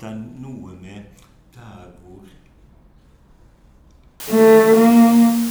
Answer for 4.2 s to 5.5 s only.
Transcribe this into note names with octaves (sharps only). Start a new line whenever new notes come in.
A3
A#3